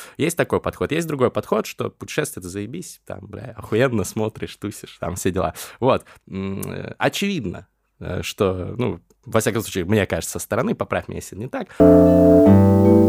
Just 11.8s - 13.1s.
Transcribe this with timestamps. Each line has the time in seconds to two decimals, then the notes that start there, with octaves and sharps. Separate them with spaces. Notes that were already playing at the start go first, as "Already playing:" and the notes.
Already playing: F2 D4 A4 E5
12.06 D4 A4 E5
12.45 G2 A3 E4 G4 B4
12.84 A3 E4 G4 B4